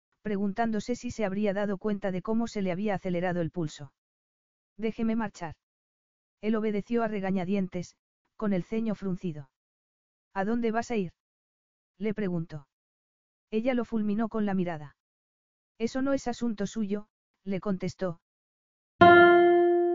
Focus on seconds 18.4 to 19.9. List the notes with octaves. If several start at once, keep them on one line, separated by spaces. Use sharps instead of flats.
F4